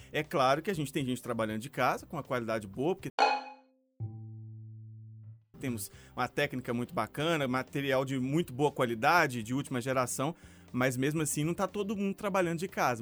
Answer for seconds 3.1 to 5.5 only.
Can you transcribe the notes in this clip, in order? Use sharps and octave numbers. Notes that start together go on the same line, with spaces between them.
C4 F#5 G#5
A2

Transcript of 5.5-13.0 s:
temos uma técnica muito bacana, material de muito boa qualidade, de última geração. Mas mesmo assim não está todo mundo trabalhando de casa.